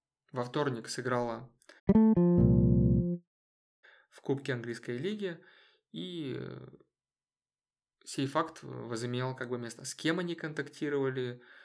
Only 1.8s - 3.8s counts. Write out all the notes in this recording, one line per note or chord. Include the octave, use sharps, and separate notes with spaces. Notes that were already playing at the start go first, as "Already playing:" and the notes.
G3
A3
F3
C2 A#2